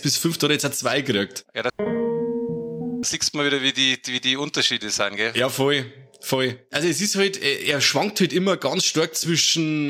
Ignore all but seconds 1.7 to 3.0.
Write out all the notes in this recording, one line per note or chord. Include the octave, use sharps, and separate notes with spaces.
G#3
E3 A#3
B3
E3
B3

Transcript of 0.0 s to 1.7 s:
bis fünf, da hat jetzt ein zwei gekriegt. Ja, da